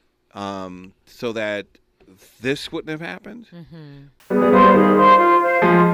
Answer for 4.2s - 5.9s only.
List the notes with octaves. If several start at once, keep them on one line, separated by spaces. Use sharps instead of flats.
G3 B3 G#4
G3 B3
G3 B3 C5 F5 C6
G3 B3
D#3 G3 G#4
C5 F5 C6
F4
C5 F5
F3 G#3 F4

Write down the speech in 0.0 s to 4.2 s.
um, so that this wouldn't have happened.